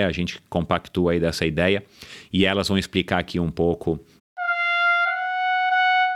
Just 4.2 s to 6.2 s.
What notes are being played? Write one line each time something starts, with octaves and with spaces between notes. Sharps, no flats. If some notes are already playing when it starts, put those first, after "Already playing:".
F5
F#5
F#5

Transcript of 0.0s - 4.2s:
a gente compactua aí dessa ideia e elas vão explicar aqui um pouco